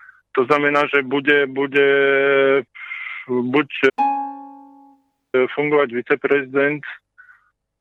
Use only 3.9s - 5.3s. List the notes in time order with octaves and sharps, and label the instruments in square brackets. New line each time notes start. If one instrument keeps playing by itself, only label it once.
[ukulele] C#4 C5 G#5 A5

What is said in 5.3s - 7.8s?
fungovať viceprezident.